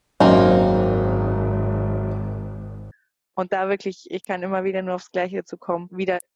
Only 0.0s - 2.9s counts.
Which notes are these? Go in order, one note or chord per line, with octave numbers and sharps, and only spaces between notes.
G#1 F#2 A#3 C4 D#4